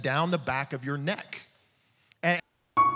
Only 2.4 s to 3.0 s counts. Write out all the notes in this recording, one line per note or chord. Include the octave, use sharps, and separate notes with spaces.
C#6